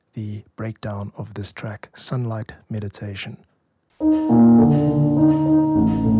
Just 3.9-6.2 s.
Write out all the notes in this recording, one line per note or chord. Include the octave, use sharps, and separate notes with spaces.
D#4
A#2
D3
D3
D#4
D#4
A1
A2